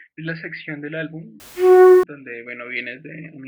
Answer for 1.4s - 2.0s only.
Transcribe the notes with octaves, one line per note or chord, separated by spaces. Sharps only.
F#4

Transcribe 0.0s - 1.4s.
la sección del álbum